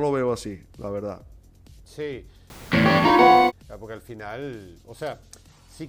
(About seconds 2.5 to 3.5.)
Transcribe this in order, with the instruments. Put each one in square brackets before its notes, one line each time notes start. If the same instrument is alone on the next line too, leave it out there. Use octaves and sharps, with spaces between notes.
[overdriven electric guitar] E2 A2 [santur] C#5
[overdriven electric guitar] D4 G4 [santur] C#5
[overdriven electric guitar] D#4 A#5 [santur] F4 B5
[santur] B3 C5 B5 [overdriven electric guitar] F#5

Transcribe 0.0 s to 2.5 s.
lo veo así, la verdad. Sí,